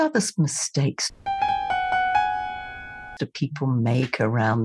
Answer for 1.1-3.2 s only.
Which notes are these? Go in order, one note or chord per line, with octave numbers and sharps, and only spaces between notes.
G5
G#5
G5
F#5
F#5
G#5